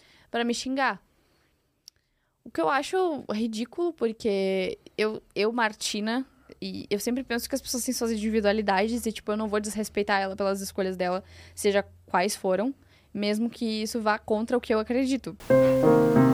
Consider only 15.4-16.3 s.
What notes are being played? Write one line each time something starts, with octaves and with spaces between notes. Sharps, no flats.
C3 C5
D#3 A#3
C3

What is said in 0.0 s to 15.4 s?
para me xingar. O que eu acho ridículo, porque eu, eu, Martina, e eu sempre penso que as pessoas têm suas individualidades e, tipo, eu não vou desrespeitar ela pelas escolhas dela, seja quais foram, mesmo que isso vá contra o que eu acredito.